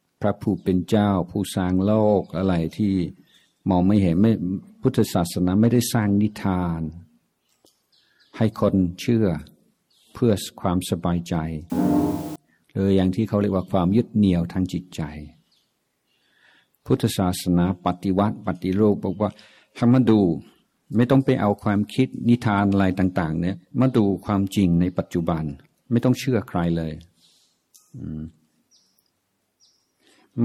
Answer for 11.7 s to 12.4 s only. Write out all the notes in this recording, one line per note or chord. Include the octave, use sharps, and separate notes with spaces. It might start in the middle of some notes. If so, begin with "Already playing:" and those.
E2 G2 D3 D#3 F3